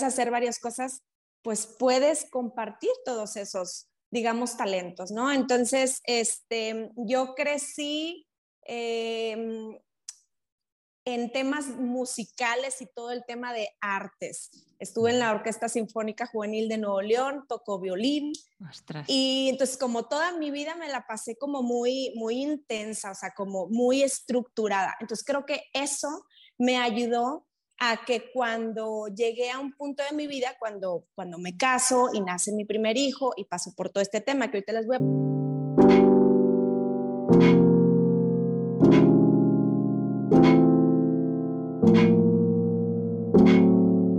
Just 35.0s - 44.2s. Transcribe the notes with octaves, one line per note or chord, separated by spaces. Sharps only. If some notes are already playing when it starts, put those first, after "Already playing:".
Already playing: D3 G3 C4
G3 B3 D4 F#4
C3 F3 A#3
C3 E3 G#3 C#4 F4
E3 A3 C4 F4
A2 F3 A#3
A2 F#3 A3 C4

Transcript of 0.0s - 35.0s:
hacer varias cosas, pues puedes compartir todos esos, digamos, talentos, ¿no? Entonces, este, yo crecí... Em, en temas musicales y todo el tema de artes. Estuve en la Orquesta Sinfónica Juvenil de Nuevo León, tocó violín. Y entonces como toda mi vida me la pasé como muy, muy intensa, o sea, como muy estructurada. Entonces creo que eso me ayudó a que cuando llegué a un punto de mi vida, cuando, cuando me caso y nace mi primer hijo y paso por todo este tema que ahorita les voy a